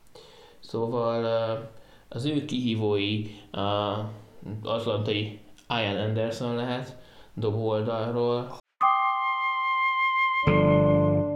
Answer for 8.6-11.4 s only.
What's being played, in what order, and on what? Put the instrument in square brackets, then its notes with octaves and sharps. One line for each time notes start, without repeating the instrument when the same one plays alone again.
[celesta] G5 D6 D#6 [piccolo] C6
[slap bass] G1 F3 [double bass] D4 [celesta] A4